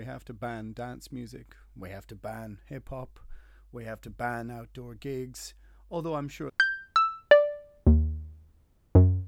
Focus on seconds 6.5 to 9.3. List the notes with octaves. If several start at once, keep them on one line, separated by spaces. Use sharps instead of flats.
G6
E6
D5
D#2
F#2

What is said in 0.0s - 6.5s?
have to ban dance music, we have to ban hip hop, we have to ban outdoor gigs. Although I'm sure